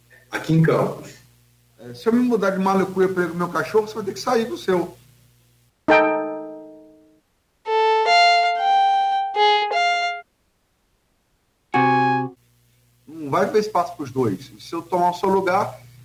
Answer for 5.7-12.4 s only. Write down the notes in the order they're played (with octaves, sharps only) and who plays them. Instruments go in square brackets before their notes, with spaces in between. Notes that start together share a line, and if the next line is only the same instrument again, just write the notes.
[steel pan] D#4 A4 G5
[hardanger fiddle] A4
F5
G5
G#4
F5
[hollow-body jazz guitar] C3 F#4 [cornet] G#5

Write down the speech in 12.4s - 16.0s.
Não vai ter espaço para os dois. Se eu tomar o seu lugar,